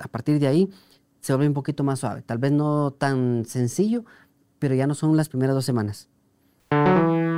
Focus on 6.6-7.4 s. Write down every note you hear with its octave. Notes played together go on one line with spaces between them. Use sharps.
D3
F#3
E3